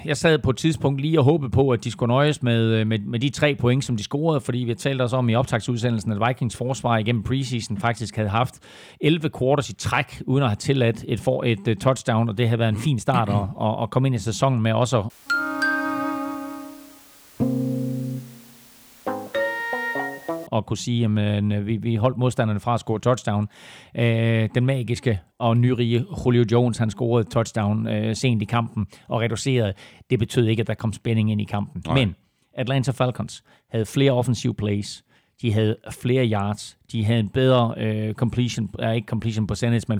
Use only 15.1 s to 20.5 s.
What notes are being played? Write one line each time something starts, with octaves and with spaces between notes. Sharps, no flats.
C#4 D#4 F6
G6
C3 A#3 C4
G#2 B3 C4
A2 A#4 C#5
B3
C#3 F#5
E3